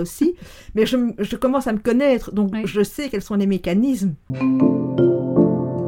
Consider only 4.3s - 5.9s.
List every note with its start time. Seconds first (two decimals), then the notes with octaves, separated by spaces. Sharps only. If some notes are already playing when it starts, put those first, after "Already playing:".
Already playing: C3
4.41 C4
4.60 F3 A3 C4 D4
4.98 C3 F4
5.36 F3 A3 D4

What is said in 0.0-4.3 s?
aussi. Mais je, commence à me connaître, donc je sais quels sont les mécanismes.